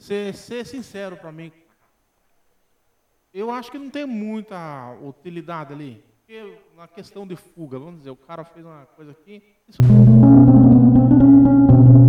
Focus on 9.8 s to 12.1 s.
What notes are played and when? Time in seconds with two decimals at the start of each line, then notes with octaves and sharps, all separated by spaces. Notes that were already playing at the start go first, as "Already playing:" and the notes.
Already playing: B2
9.89 G#3
10.07 A3
10.23 C#4
10.35 B3
10.48 C4
10.56 A3
10.63 A#3
10.72 B3
10.95 C4
11.11 D4
11.20 C#4
11.45 C#4
11.69 B2 C4
11.86 C#4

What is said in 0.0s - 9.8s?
Ser, ser sincero pra mim, eu acho que não tem muita utilidade ali. Porque na questão de fuga, vamos dizer, o cara fez uma coisa aqui, e se